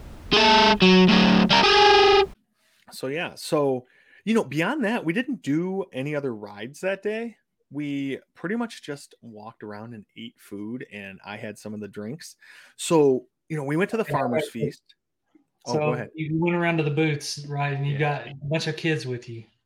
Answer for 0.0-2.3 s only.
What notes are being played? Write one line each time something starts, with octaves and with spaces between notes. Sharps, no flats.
G#3 A4
F#3
A2 F#3
G3 A#4
G4 G#4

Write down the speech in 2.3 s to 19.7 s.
So yeah, so you know, beyond that, we didn't do any other rides that day we pretty much just walked around and ate food and I had some of the drinks. So, you know, we went to the farmer's feast. Oh, so go ahead. you went around to the booths, right? And you yeah. got a bunch of kids with you.